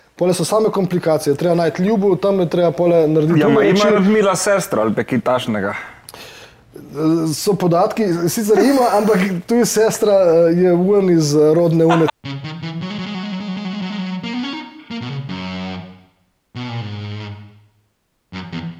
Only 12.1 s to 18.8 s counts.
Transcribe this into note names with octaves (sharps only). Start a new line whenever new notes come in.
C#3
D#3
E3
F#3
G#3
F#3
G#3
F#3
G#3
F#3
G#3
F#3
G#3
F#3
G#3
F#3
G#3
F#3
A#3
B3
C#4
D#4
A#3
B2
C#3
F#2
B2
A#2
G#2
F#2
E2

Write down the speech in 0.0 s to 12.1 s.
Pole so same komplikacije, treba najti ljubo, tam je treba pole narediti. Ja, ma ima. Radmila sestra ali pa kaj tašnega. So podatki, sicer ima, ampak tu je sestra, eh, je ven iz eh, rodne une